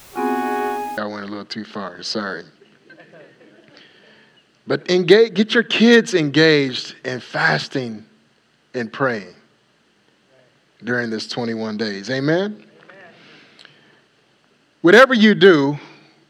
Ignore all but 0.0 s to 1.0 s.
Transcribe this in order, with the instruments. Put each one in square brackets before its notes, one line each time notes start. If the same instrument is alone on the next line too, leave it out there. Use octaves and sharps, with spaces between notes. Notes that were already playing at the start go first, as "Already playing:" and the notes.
[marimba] B3 C4 F4 [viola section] D#4 G#4 [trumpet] F#4 [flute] G#5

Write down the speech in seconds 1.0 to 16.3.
I went a little too far. Sorry. But engage, get your kids engaged in fasting and praying during this 21 days. Amen? Amen? Whatever you do,